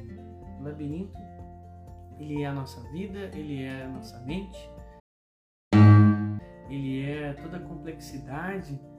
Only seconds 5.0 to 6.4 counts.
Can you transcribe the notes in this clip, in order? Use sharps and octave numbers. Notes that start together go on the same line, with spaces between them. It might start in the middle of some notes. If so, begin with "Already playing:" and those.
G#2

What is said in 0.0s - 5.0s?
O labirinto ele é a nossa vida, ele é a nossa mente,